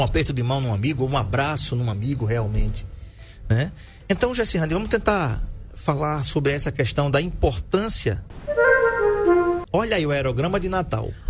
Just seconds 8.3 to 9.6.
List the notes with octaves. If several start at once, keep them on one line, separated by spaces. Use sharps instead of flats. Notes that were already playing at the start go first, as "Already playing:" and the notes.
D5
A#4
C5
A#4
G#4
F4